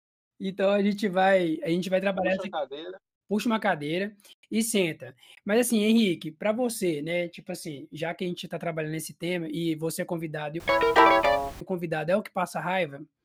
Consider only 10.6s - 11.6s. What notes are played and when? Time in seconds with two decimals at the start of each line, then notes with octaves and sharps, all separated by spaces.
10.69 E3 C#5
10.82 A#4
10.96 A3 E4 G4 A#4
11.06 D5
11.11 C#5
11.24 C#3 D5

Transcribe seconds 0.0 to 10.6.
Então a gente vai, a gente vai trabalhar. Puxa, cadeira. Puxa uma cadeira e senta. Mas assim, Henrique, para você, né? Tipo assim, já que a gente está trabalhando nesse tema e você é convidado e